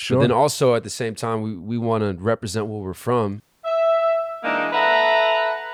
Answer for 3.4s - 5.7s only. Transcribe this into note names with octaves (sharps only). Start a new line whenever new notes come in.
E5
E3 G#3 A#3 D4 D#4
A4 B4 E5 F#5 A#5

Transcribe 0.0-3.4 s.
Sure. But then also at the same time, we, we want to represent where we're from